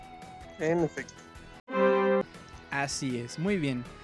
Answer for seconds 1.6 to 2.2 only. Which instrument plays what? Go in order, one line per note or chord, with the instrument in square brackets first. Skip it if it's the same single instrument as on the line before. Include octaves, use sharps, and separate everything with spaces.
[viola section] G3 C4 G4 C5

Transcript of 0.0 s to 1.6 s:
En efecto.